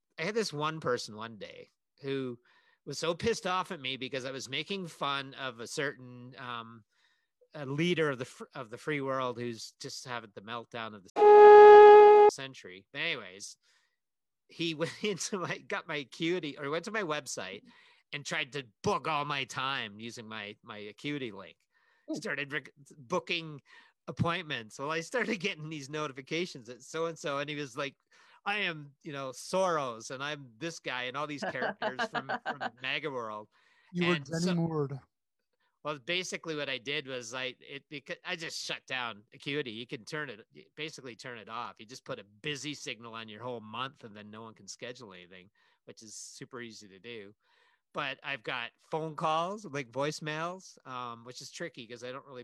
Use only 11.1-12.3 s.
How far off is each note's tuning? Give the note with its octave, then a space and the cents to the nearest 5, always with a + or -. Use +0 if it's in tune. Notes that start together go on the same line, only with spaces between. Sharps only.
G#4 +10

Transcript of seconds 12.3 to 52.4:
century. But anyways, he went into my got my acuity or went to my website and tried to book all my time using my my acuity link. Started rec- booking appointments well i started getting these notifications that so and so and he was like i am you know soros and i'm this guy and all these characters from from MAGA world You were And Jenny so- well basically what i did was i it because i just shut down acuity. You can turn it basically turn it off. You just put a busy signal on your whole month and then no one can schedule anything which is super easy to do. But i've got phone calls like voicemails um, which is tricky because i don't really